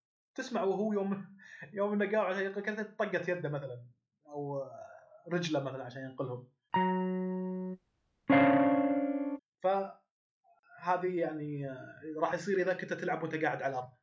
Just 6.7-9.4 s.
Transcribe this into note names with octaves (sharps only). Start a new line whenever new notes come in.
F#3 A#5
C#4 D4 C5 C#5 F5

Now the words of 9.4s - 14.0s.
فهذه يعني آه، راح يصير إذا كنت تلعب وأنت قاعد على الأرض.